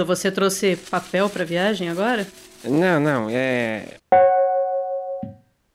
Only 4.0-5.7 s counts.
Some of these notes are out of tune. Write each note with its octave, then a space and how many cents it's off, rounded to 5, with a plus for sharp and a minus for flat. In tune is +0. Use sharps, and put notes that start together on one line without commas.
C#5 -25 F#5 +0